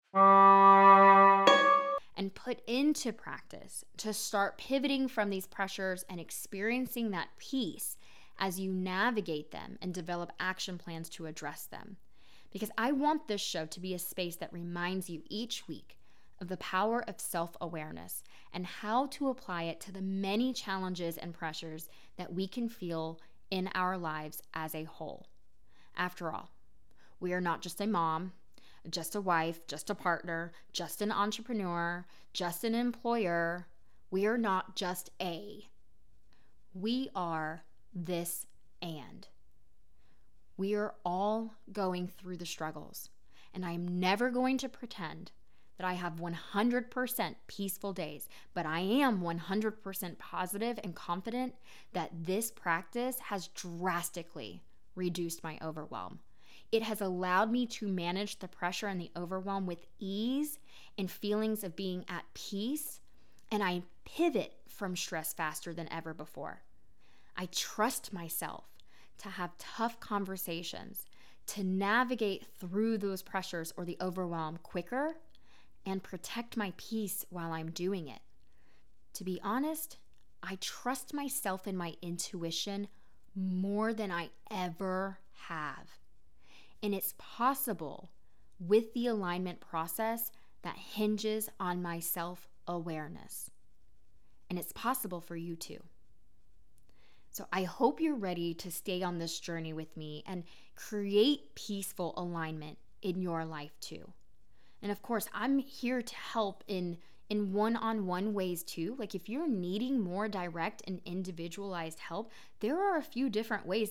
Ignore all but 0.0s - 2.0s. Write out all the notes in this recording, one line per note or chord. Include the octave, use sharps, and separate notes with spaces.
G3 D6
C#5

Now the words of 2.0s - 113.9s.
and put into practice to start pivoting from these pressures and experiencing that peace as you navigate them and develop action plans to address them. Because I want this show to be a space that reminds you each week of the power of self awareness and how to apply it to the many challenges and pressures that we can feel in our lives as a whole. After all, we are not just a mom, just a wife, just a partner, just an entrepreneur, just an employer. We are not just a. We are this and. We are all going through the struggles, and I am never going to pretend that I have 100% peaceful days, but I am 100% positive and confident that this practice has drastically reduced my overwhelm. It has allowed me to manage the pressure and the overwhelm with ease and feelings of being at peace, and I pivot from stress faster than ever before. I trust myself to have tough conversations, to navigate through those pressures or the overwhelm quicker and protect my peace while I'm doing it. To be honest, I trust myself and my intuition more than I ever have. And it's possible with the alignment process that hinges on my self awareness. And it's possible for you too. So I hope you're ready to stay on this journey with me and create peaceful alignment in your life too. And of course, I'm here to help in in one-on-one ways too. Like if you're needing more direct and individualized help, there are a few different ways